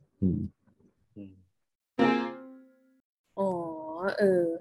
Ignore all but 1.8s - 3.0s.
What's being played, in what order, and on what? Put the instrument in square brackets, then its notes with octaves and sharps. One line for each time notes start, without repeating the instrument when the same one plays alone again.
[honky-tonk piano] A#3 F4 G#4 [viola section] C4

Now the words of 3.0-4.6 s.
เออ